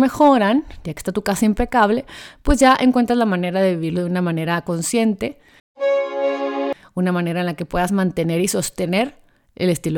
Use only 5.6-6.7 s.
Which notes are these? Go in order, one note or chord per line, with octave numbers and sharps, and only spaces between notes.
C#4 F4 G#4 C#5
C#5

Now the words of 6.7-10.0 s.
una manera en la que puedas mantener y sostener el estilo